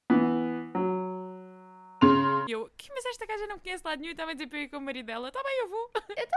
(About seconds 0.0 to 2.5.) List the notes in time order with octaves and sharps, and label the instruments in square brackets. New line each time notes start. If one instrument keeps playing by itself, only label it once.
[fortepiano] E3 B3
F#3
[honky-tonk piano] C#3 C6 F7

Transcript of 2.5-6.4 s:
E eu: que, mas esta gaja não conhece lado nenhum. E estava a dizer para eu ir com o marido dela: tá bem, eu vou.